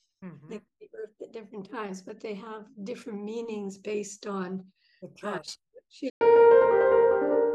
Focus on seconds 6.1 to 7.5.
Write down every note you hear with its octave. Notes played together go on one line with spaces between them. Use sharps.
A#4
A#4
C5
A#4
G4
C5
A#4
C5
G4
D4
A#4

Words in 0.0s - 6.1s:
Mm-hmm. They birth at different times, but they have different meanings based on. Uh, she, she,